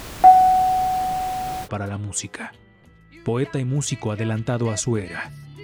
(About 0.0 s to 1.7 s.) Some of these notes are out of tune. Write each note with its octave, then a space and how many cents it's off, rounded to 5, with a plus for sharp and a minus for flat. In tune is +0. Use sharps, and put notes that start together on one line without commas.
F#5 +10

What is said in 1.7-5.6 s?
para la música. Poeta y músico adelantado a su era,